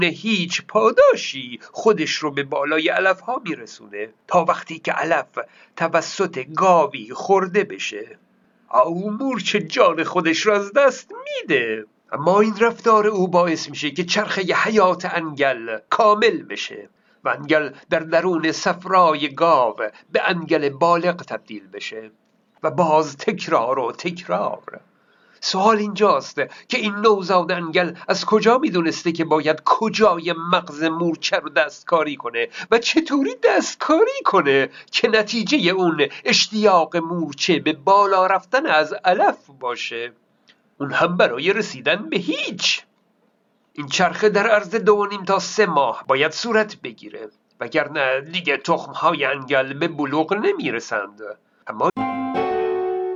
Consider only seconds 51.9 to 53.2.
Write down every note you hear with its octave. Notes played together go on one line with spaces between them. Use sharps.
C4 F5 G5
F#4 A4 D#5 E5 F#5 G5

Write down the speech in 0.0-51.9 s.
هیچ پاداشی خودش رو به بالای علف ها میرسونه تا وقتی که علف توسط گاوی خورده بشه. او مورچه جان خودش رو از دست میده. اما این رفتار او باعث میشه که چرخه حیات انگل کامل بشه و انگل در درون صفرای گاو به انگل بالغ تبدیل بشه. و باز تکرار و تکرار. سوال اینجاست که این نوزاد انگل از کجا می‌دونسته که باید کجای مغز مورچه رو دستکاری کنه و چطوری دستکاری کنه که نتیجه اون اشتیاق مورچه به بالا رفتن از علف باشه؟ اون هم برای رسیدن به هیچ. این چرخه در عرض دو نیم تا سه ماه باید صورت بگیره. وگرنه دیگه تخمهای انگل به بلوغ نمی‌رسند. اما